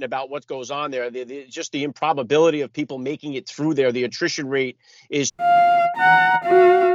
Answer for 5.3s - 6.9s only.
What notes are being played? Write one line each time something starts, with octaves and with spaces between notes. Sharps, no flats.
F5
F#5 A#5
F#4 F5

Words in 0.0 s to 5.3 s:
about what goes on there. The, the, just the improbability of people making it through there. The attrition rate is